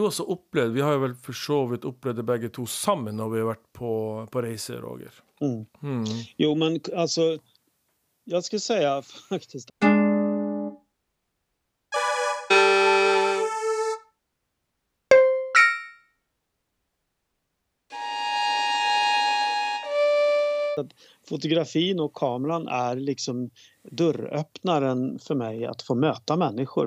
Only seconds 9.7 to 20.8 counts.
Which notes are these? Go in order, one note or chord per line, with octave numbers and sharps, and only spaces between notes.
G#3 D4
B4 D5 G#5
G3 A4
C5
E6 F6 A#6 C#7 D7
G#5 A#5
D5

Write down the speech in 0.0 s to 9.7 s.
også opplevd. Vi har jo vel for så vidt opplevd det begge to sammen når vi har vært på, på reise, Roger. Mm. Mm. Jo men alltså jag skulle säga faktiskt